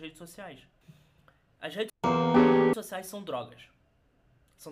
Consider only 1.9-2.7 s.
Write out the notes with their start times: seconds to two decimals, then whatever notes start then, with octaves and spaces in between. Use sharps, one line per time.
2.04 E2 A#3 C4 C5
2.34 B3 D4 G4 G#4 C5 C#5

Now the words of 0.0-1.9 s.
redes sociais. As redes